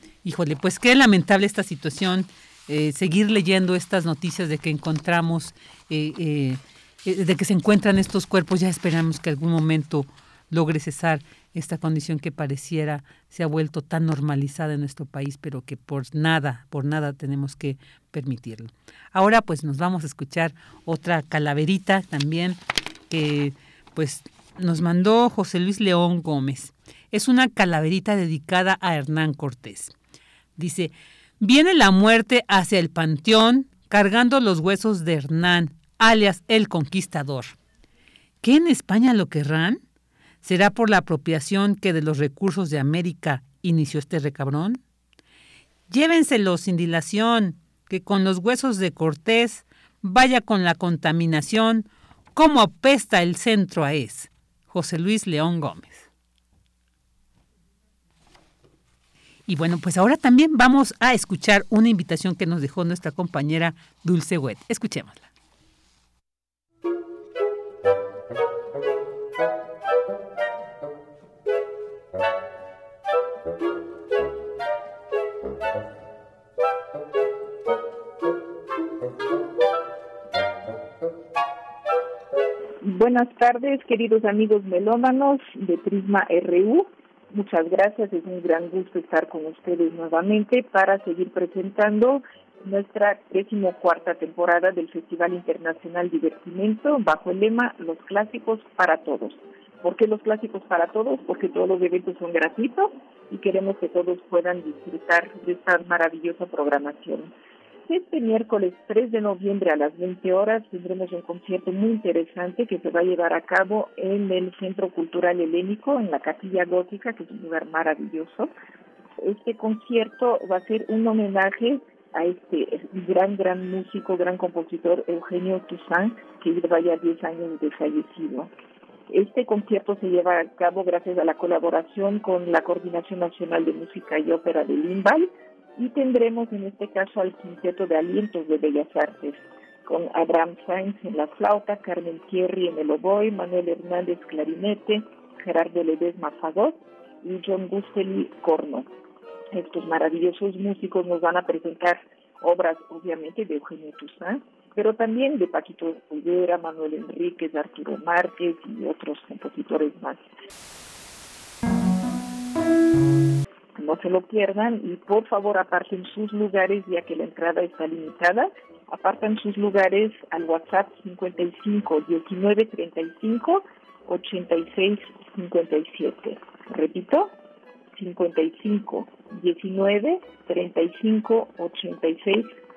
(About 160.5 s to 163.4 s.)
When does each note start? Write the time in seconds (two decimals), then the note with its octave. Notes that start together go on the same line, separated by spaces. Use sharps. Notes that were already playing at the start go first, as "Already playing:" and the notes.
161.63 F#3 A#3
161.82 F#3
162.03 B3
162.55 E4
162.94 C#3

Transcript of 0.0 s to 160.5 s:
Híjole, pues qué lamentable esta situación, eh, seguir leyendo estas noticias de que encontramos, eh, eh, de que se encuentran estos cuerpos, ya esperamos que algún momento logre cesar esta condición que pareciera se ha vuelto tan normalizada en nuestro país, pero que por nada, por nada tenemos que permitirlo. Ahora pues nos vamos a escuchar otra calaverita también que pues nos mandó José Luis León Gómez. Es una calaverita dedicada a Hernán Cortés. Dice, viene la muerte hacia el panteón cargando los huesos de Hernán, alias el conquistador. ¿Qué en España lo querrán? ¿Será por la apropiación que de los recursos de América inició este recabrón? Llévenselo sin dilación, que con los huesos de Cortés vaya con la contaminación, como apesta el centro a es. José Luis León Gómez. Y bueno, pues ahora también vamos a escuchar una invitación que nos dejó nuestra compañera Dulce Wet. Escuchémosla. Buenas tardes, queridos amigos melómanos de Prisma RU. Muchas gracias, es un gran gusto estar con ustedes nuevamente para seguir presentando nuestra decimocuarta temporada del Festival Internacional Divertimento bajo el lema Los Clásicos para Todos. ¿Por qué los clásicos para todos? Porque todos los eventos son gratuitos y queremos que todos puedan disfrutar de esta maravillosa programación. Este miércoles 3 de noviembre a las 20 horas tendremos un concierto muy interesante que se va a llevar a cabo en el Centro Cultural Helénico, en la Capilla Gótica, que es un lugar maravilloso. Este concierto va a ser un homenaje a este gran, gran músico, gran compositor Eugenio Toussaint, que lleva ya 10 años de fallecido. Este concierto se lleva a cabo gracias a la colaboración con la Coordinación Nacional de Música y Ópera de Limbal, y tendremos en este caso al Quinteto de Alientos de Bellas Artes, con Abraham Sainz en la flauta, Carmen Thierry en el oboe, Manuel Hernández clarinete, Gerardo Ledesma fagot y John Gusteli corno. Estos maravillosos músicos nos van a presentar obras obviamente de Eugenio Toussaint, pero también de Paquito Rivera, Manuel Enríquez, Arturo Márquez y otros compositores más